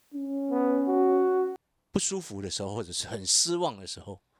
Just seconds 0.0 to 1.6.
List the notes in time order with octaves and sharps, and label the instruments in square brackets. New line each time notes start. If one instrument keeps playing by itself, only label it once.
[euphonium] C#4
[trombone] B3
F#4